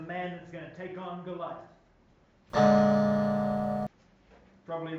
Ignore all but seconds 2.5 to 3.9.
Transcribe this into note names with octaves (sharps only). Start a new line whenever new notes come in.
A#2 D3 G#3